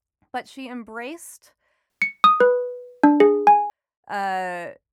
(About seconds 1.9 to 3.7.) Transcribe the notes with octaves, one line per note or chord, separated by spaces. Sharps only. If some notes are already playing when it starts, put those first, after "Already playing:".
C#7
D#6
B4
D4
G#4
G#5